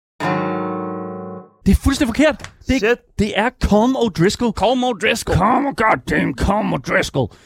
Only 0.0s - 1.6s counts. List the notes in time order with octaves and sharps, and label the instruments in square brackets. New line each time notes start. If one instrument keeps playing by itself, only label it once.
[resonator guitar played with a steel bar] G#2 D3 D#3 F#3